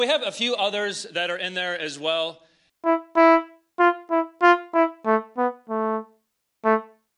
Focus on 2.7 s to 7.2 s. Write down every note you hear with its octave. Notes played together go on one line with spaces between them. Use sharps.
E4
E4
F4
E4
F4
E4
A3
B3
A3
A3